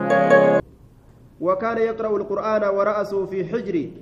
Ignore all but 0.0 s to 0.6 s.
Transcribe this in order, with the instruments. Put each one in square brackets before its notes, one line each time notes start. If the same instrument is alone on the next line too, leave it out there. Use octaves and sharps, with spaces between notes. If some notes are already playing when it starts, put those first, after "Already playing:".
Already playing: [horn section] C#3 F3 G#3
[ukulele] C#5
C#5